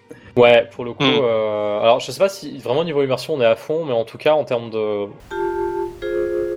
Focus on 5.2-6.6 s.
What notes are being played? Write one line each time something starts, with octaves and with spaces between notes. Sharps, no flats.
F4 G4 A5
F4 G#4 C5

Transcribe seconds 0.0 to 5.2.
Ouais, pour le coup. Mm. euh, alors, je sais pas si vraiment niveau immersion on est à fond, mais en tout cas, en termes de,